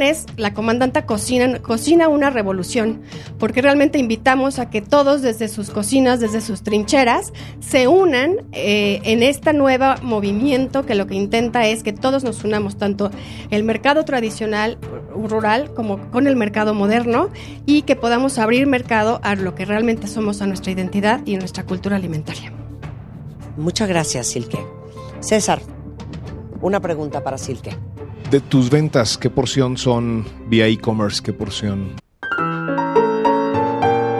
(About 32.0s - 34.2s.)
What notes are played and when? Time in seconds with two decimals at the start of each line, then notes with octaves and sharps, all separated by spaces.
32.23 G6
32.32 F6
32.38 E3 E6
32.68 C#4
32.78 A#5
32.96 A3 A#5
33.25 C#4 A#5
33.54 A#2 A5
33.82 A#2 G5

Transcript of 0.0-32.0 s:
es La comandanta cocina, una revolución, porque realmente invitamos a que todos desde sus cocinas, desde sus trincheras, se unan eh, en este nuevo movimiento que lo que intenta es que todos nos unamos, tanto el mercado tradicional rural como con el mercado moderno, y que podamos abrir mercado a lo que realmente somos, a nuestra identidad y a nuestra cultura alimentaria. Muchas gracias, Silke. César, una pregunta para Silke. De tus ventas, ¿qué porción son vía e-commerce? ¿Qué porción